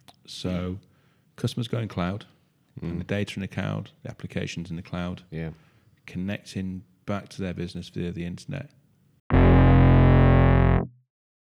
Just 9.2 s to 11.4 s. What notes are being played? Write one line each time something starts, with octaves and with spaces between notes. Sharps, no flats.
F1 C3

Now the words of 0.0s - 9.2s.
So customers going cloud, and the data in the cloud, the applications in the cloud, Yeah. connecting back to their business via the internet.